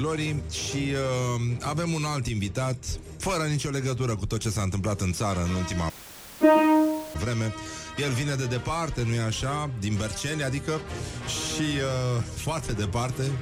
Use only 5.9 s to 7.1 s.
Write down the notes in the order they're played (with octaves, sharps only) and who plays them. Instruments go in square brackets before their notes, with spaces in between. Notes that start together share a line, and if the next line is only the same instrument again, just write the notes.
[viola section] D#4